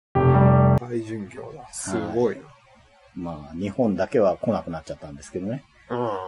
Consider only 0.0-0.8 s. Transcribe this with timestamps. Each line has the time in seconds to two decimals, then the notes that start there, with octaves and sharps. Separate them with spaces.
0.15 F1 G4
0.34 G3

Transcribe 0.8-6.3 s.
界巡業だ。すごいな。まあ、日本だけは来なくなっちゃったんですけどね。う